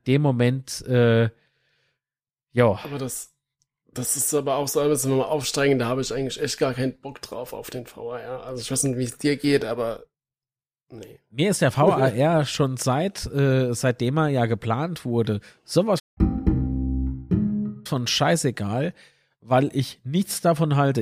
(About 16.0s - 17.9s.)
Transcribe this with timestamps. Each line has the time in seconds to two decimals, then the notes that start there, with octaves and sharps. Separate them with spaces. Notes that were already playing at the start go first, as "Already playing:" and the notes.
16.20 A#3 C4
16.47 C2 C4
17.31 C#3 G#3